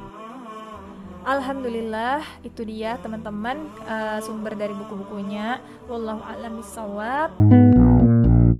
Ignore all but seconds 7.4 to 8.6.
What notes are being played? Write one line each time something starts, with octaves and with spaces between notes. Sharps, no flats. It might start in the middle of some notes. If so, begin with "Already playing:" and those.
Already playing: G#2
B3
A#1
A#2
A#1